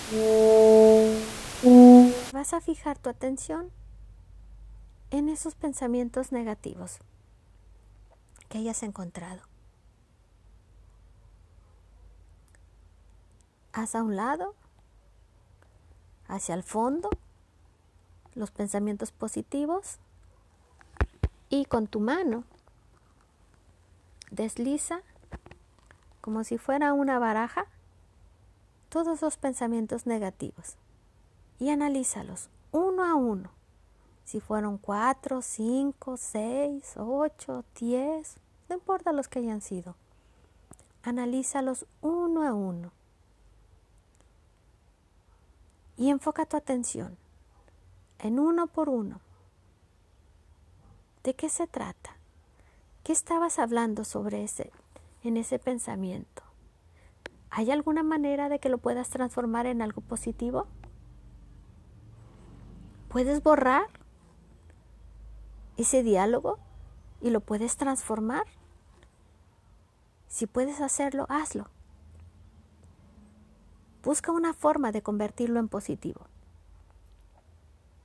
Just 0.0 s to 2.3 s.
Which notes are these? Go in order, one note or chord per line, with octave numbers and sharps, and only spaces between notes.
A3
B3